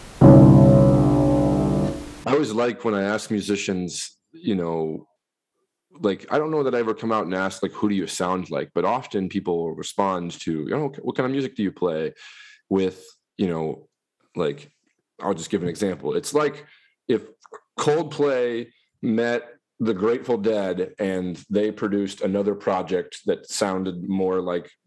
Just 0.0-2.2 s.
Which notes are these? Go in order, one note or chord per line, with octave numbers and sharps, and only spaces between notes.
G1 C2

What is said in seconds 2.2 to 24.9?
I always like when I ask musicians, you know, like I don't know that I ever come out and ask like, who do you sound like? But often people respond to, you know, what kind of music do you play? With you know, like I'll just give an example. It's like if Coldplay met the Grateful Dead and they produced another project that sounded more like